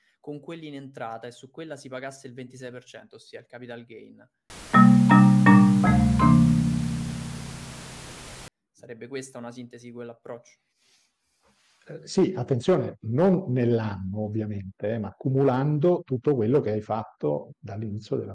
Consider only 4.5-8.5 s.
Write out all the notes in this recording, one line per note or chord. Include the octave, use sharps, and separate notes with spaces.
C3 G3 A#3
C3 G3 D4 A#5
A#2 G3 D4 A#5
D2 C3 F3 A3
C3 E3 A#3 D4 C6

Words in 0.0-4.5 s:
con quelli in entrata e su quella si pagasse il 26%, ossia il capital gain.